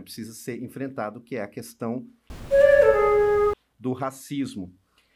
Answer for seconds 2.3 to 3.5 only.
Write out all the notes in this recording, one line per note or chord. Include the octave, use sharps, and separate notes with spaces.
C#5
D5
C#5
A4
G#4